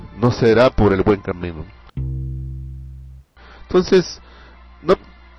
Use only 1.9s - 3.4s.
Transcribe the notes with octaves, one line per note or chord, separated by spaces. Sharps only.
C2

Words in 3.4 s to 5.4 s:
Entonces, no,